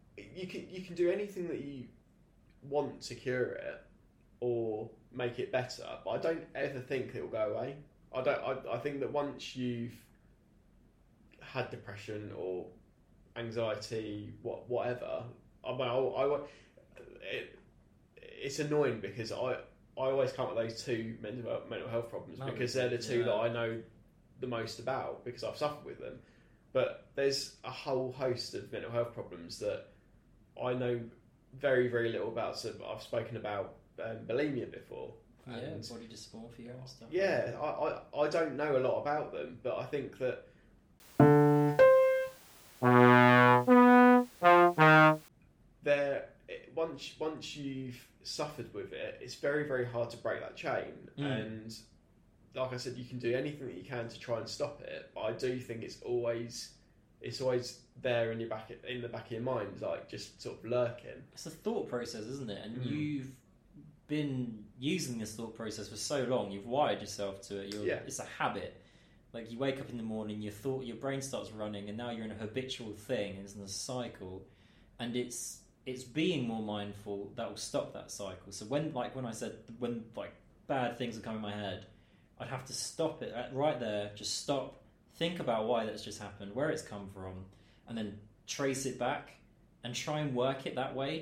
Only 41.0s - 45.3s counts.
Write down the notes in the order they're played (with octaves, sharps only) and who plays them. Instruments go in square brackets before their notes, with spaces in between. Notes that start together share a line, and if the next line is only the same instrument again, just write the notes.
[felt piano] D3
C5
[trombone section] B2
B3
F3
D#3